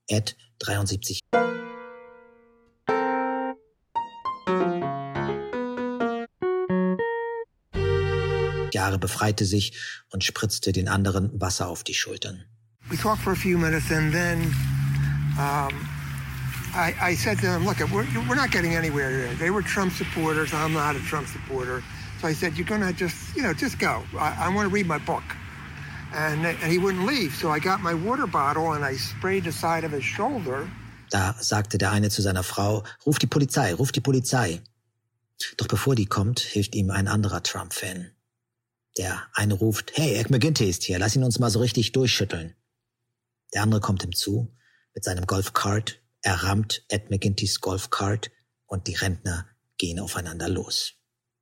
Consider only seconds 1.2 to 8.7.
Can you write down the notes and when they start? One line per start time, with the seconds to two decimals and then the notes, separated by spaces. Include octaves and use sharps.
1.33 A#3 B4 F5
2.89 C4 A4 A#4
3.95 A#5
4.25 C6
4.47 F#3
4.60 F3
4.82 C#3
5.15 C#2
5.28 G#4
5.53 B3
5.77 B3
6.00 A#3
6.42 F#4
6.70 F#3
6.99 A#4
7.74 F#1 D3 G4 A#4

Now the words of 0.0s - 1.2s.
Ed, 73